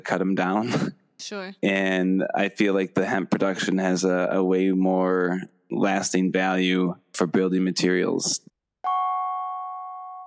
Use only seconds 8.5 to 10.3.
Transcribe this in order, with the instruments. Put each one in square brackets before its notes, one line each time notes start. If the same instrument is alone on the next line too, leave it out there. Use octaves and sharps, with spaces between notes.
[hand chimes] F#5 G#5 C#6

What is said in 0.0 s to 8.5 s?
cut them down. Sure. And I feel like the hemp production has a, a way more lasting value for building materials